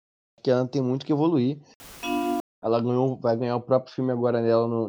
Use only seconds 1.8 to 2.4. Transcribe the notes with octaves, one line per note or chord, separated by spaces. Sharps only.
B3 D4 F4 F5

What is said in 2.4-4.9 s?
Ela ganhou, vai ganhar o próprio filme agora dela no.